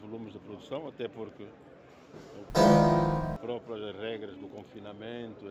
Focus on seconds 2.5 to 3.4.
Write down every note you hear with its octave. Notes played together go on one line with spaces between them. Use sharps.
D#3 F3 G#3 B3 D4 E4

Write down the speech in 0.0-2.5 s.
volumes de produção, até porque as